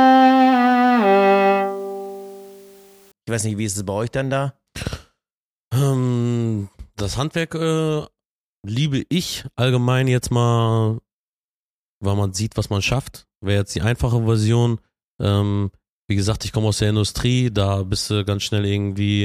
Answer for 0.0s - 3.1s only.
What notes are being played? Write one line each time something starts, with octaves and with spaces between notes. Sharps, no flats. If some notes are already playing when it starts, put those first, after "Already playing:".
Already playing: C4
B3
G3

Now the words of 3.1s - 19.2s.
Ich weiß nicht, wie ist es bei euch dann da? Ähm, das Handwerk äh, liebe ich allgemein jetzt mal, weil man sieht, was man schafft. Wäre jetzt die einfache Version. Ähm, wie gesagt, ich komme aus der Industrie, da bist du ganz schnell irgendwie